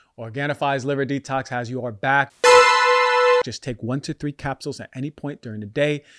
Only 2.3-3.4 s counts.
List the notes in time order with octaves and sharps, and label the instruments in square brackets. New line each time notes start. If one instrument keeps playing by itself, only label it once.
[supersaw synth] B4 A5 C6 E6